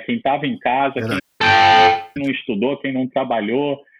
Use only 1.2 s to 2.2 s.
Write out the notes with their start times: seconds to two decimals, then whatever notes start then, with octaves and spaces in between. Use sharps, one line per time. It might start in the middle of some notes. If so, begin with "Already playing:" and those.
1.41 A4 G5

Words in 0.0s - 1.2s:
Quem estava em casa, Verdade.